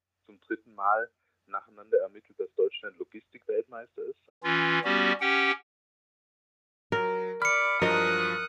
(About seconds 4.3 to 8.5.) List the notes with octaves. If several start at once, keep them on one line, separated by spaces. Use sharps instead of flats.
E3 C#4 F4
G3 B3 C#4 F#4 G4
C#4 G4 F#5 G5
F#3 A#4
D5 B5 F6 C#7
G2 F3 F#3 A#4 D#5 D#6 F#6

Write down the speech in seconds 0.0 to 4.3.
zum dritten Mal nacheinander ermittelt, dass Deutschland Logistik-Weltmeister ist.